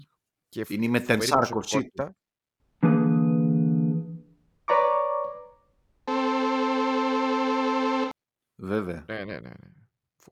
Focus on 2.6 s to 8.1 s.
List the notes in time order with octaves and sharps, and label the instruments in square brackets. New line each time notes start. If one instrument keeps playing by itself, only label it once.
[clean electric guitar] D3 E3 A#3 G#4 B4
[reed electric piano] B4 C#5 D5 A#5 C#6 D6
[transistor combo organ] C4 A4